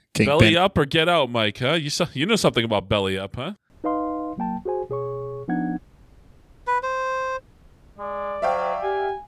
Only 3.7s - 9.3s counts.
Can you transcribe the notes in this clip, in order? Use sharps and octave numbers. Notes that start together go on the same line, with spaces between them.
D#4 B4 D#5 F5 C6
C2 F#3 A#3 G5 A5
F#4 G#4 C5 G#5
B2 G#4 C#5 C#6
F3 B3 D4 D#4 F#5 G#6
B4
C5
G#3 D5
F#3 C5 E5 F5 G5
G4 G#5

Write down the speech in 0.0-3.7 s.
King Belly up or get out, Mike, huh? You you know something about belly up, huh?